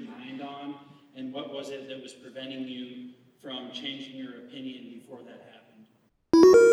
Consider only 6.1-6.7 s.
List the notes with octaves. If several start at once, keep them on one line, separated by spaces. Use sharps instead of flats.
E4
F#4
A#4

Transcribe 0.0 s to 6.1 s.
mind on, and what was it that was preventing you from changing your opinion before that happened?